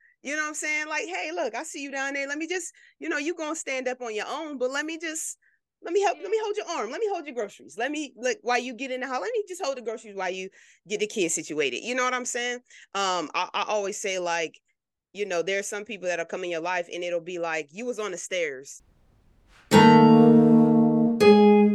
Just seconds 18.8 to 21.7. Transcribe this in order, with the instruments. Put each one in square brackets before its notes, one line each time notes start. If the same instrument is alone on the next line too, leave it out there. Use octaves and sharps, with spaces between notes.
[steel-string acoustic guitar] D#3 A3 A#5 [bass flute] A#3
[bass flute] G#3 [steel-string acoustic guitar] G#4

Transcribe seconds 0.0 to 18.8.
you know what I'm saying? Like, hey, look, I see you down there. Let me just, you know, you gonna stand up on your own, but let me just let me help. Let me hold your arm. Let me hold your groceries. Let me like while you get in the house. Let me just hold the groceries while you get the kids situated. You know what I'm saying? Um, I, I always say like, you know, there's some people that'll come in your life and it'll be like you was on the stairs.